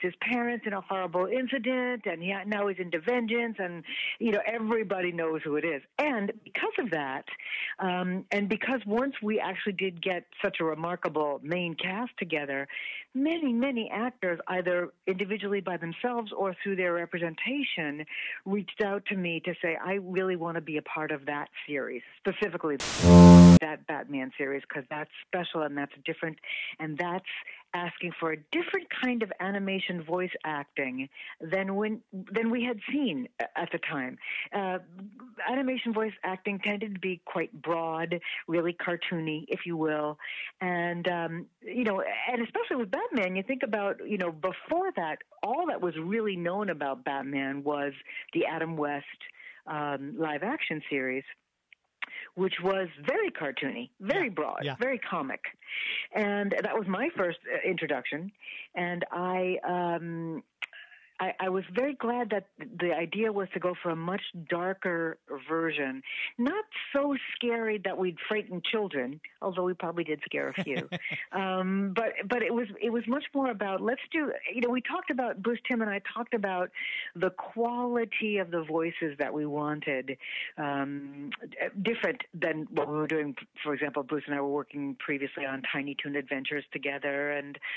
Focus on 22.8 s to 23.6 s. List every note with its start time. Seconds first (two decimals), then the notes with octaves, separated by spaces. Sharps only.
23.02 F2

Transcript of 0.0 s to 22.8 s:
his parents in a horrible incident and he, now he's into vengeance and, you know, everybody knows who it is. And because of that, um, and because once we actually did get such a remarkable main cast together, many, many actors, either individually by themselves or through their representation, reached out to me to say, I really want to be a part of that series, specifically